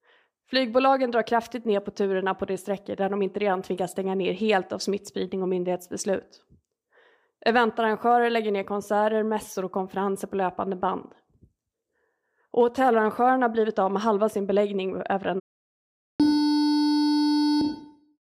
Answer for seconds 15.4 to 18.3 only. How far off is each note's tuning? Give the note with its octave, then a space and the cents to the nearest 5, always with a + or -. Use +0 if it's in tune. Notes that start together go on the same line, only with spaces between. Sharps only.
D4 +20